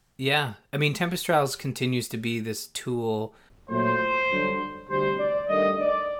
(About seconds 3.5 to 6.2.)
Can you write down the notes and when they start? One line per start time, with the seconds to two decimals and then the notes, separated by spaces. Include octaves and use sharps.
3.69 A#2 F#3 A3 C5
4.29 G2 D3 F#3
4.88 D2 C3 G3 C5
5.18 D5
5.48 G2 D#3 A3 D#5
5.78 D5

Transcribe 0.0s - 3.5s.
yeah. I mean, Tempest Trials continues to be this tool